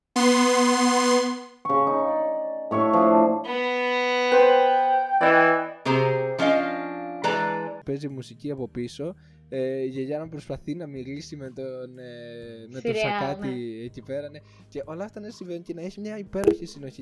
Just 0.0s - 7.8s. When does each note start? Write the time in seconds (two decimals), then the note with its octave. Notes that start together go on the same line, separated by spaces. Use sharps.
0.16 B3 C6
1.65 C#3 C#6
1.87 D#4
2.08 D5
2.71 A2 C#5 E5 C#6
2.93 F3 D4
3.46 B3
4.32 B4 C5 G5
5.21 E3 D5 D#5
5.85 C3 G4 G#4 C5 A#5
6.38 F3 C#4 D4 D#5 F5
7.24 E3 G#3 B4 D5 A5 A#5